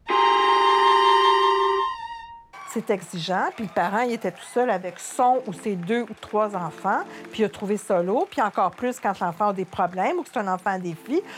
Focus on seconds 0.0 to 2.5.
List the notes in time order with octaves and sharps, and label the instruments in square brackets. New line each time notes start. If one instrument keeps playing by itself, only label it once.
[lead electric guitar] G4 G#4 [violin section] A#5 [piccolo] C6